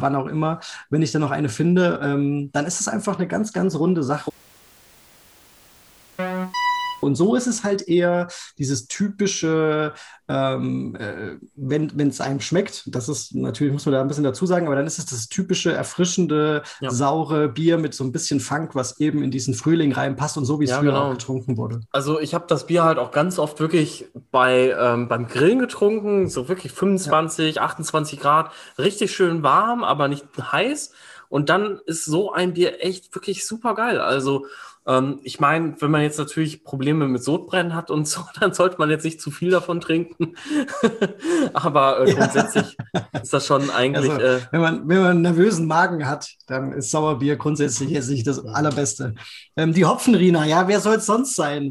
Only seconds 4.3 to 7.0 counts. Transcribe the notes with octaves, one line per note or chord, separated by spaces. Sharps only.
F#3
B5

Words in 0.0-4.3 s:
wann auch immer, wenn ich dann noch eine finde. Ähm, dann ist es einfach eine ganz, ganz runde Sache.